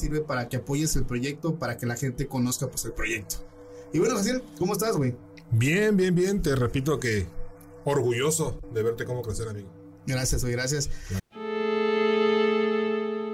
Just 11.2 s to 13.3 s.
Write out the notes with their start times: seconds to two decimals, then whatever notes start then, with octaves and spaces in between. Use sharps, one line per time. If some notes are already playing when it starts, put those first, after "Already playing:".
11.36 A3 G#4 A4